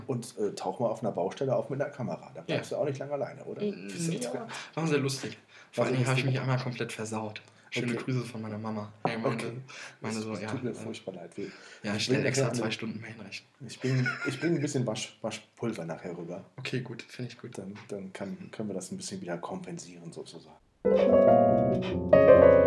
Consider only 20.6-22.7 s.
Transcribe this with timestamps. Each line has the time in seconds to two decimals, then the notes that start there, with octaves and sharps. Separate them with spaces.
20.85 G3 A4 B4
20.91 C5
20.98 B4 C#5
21.06 B3 E5
21.13 C#5 D#5
21.27 A#2 D#5 F5
21.48 C2
21.70 F#3
21.91 F2
22.13 C#3 C#5 D#5
22.28 C5 D5
22.35 F2
22.42 B4 C#5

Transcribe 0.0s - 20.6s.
und äh, tauch mal auf einer Baustelle auf mit einer Kamera. Da bleibst ja. du auch nicht lange alleine, oder? Ja, war sehr lustig. Vor allem habe ich mich einmal komplett versaut. Schöne okay. Grüße von meiner Mama. Hey, meine, okay. meine so, das ja, tut mir äh, furchtbar leid. Wir, ja, ich stelle extra zwei Stunden mehr hinrechnen. Ich bringe ich bring ein bisschen Wasch, Waschpulver nachher rüber. Okay, gut, finde ich gut. Dann, dann kann, können wir das ein bisschen wieder kompensieren, sozusagen.